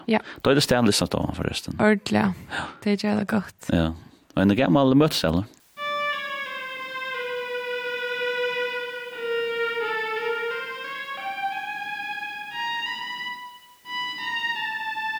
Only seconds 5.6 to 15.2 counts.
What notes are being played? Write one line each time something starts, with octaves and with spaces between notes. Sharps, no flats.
D5
C#5
C5
C5
B4
A#4
A4
A#4
C5
C#5
G5
G#5
A#5
B5
B5
A#5
A5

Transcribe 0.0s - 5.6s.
Ja. Da er det stenlista stående forresten. Ordentlig, ja. Det er jævla godt. Ja. Og en gammel møtes, eller?